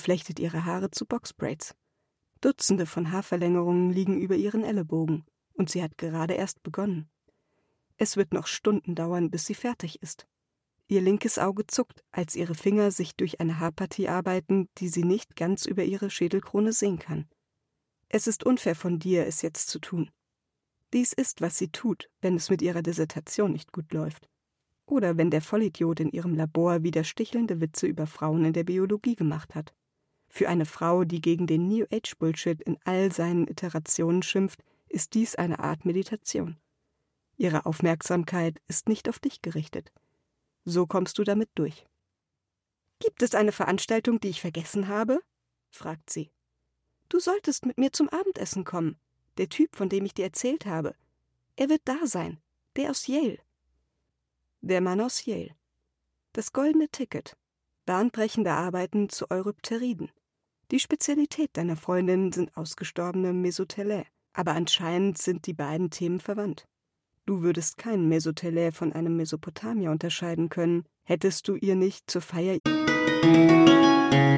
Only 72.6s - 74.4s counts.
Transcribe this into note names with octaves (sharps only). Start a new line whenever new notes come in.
D#4
B4
D#5
E3
E4
F#4
C#4
G#5
C#3